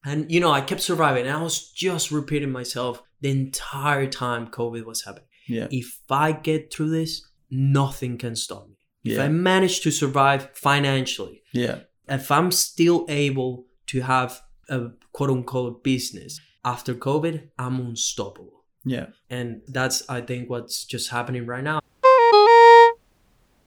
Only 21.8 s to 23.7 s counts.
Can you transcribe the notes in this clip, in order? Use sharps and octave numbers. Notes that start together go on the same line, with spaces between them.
C5
A#4
G#4
A#4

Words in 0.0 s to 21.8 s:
And you know i kept surviving. And i was just repeating myself the entire time covid was happening. Yeah. If i get through this nothing can stop me. Yeah. if i manage to survive financially yeah. if i'm still able to have a quote unquote business after covid i'm unstoppable yeah. And that's, I think, what's just happening right now.